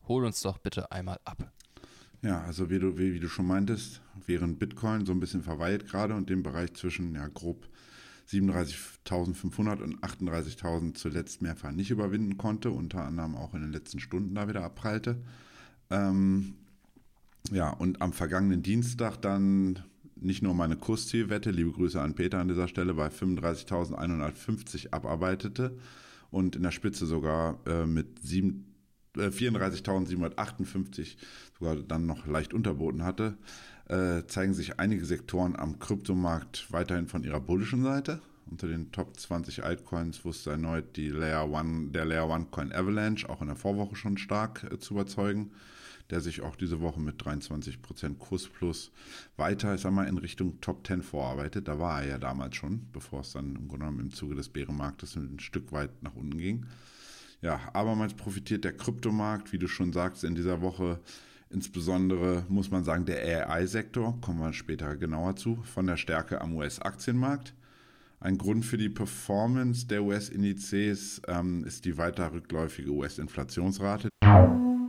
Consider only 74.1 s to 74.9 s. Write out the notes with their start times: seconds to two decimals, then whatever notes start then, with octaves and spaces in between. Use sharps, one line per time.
74.22 G#2
74.34 F#2 B3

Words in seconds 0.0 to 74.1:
hol uns doch bitte einmal ab. Ja, also wie du, wie, wie du schon meintest, während Bitcoin so ein bisschen verweilt gerade und den Bereich zwischen ja grob 37.500 und 38.000 zuletzt mehrfach nicht überwinden konnte, unter anderem auch in den letzten Stunden da wieder abprallte, ähm, ja, und am vergangenen Dienstag dann nicht nur meine Kurszielwette, liebe Grüße an Peter an dieser Stelle, bei 35.150 abarbeitete und in der Spitze sogar äh, mit äh, 34.758 sogar dann noch leicht unterboten hatte, äh, zeigen sich einige Sektoren am Kryptomarkt weiterhin von ihrer bullischen Seite. Unter den Top 20 Altcoins wusste erneut die Layer One, der Layer One Coin Avalanche auch in der Vorwoche schon stark äh, zu überzeugen der sich auch diese Woche mit 23% Kurs plus weiter, ich sag mal, in Richtung Top 10 vorarbeitet. Da war er ja damals schon, bevor es dann im Grunde genommen im Zuge des Bärenmarktes ein Stück weit nach unten ging. Ja, abermals profitiert der Kryptomarkt, wie du schon sagst, in dieser Woche insbesondere, muss man sagen, der AI-Sektor, kommen wir später genauer zu, von der Stärke am US-Aktienmarkt. Ein Grund für die Performance der US-Indizes ähm, ist die weiter rückläufige US-Inflationsrate.